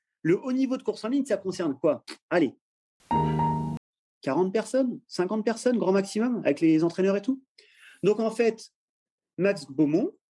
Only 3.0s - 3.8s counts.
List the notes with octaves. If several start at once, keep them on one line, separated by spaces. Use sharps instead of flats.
D#2 D#3 A#3 G#4 A#5
A#5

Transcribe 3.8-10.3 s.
40 personnes, 50 personnes, grand maximum, avec les entraîneurs et tout. Donc en fait, Max Beaumont,